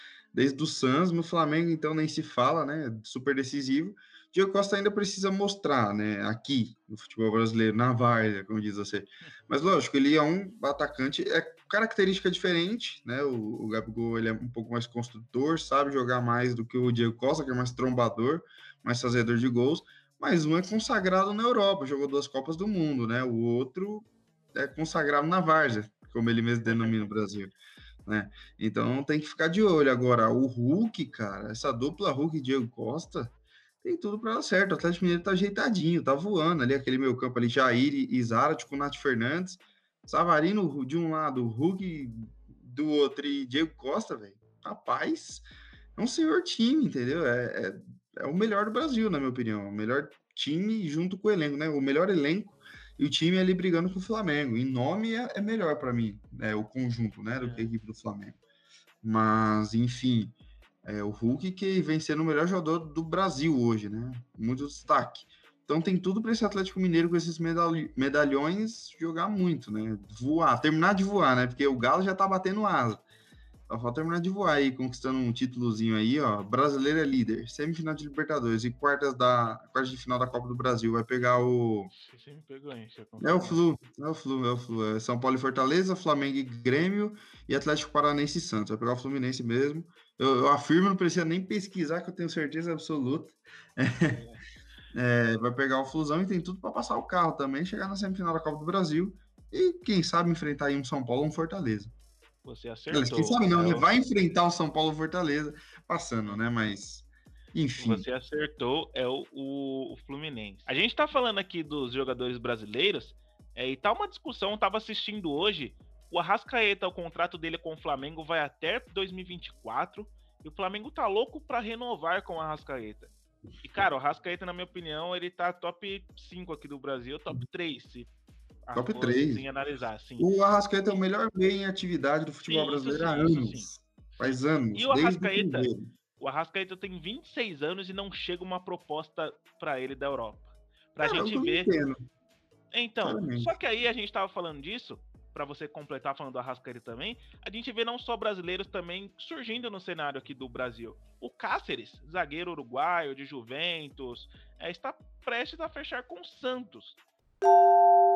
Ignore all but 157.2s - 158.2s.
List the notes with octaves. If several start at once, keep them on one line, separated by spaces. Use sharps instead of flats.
G4 F5 A5